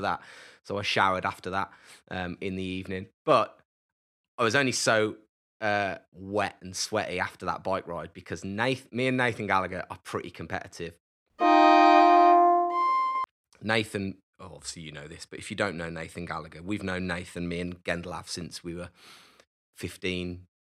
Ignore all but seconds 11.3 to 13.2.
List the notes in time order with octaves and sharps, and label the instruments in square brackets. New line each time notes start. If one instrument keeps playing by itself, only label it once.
[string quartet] D#4 D#5 G5 [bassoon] F4
[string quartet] C6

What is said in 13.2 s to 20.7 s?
Nathan, oh, obviously you know this, but if you don't know Nathan Gallagher, we've known Nathan, me and Gendel have since we were 15,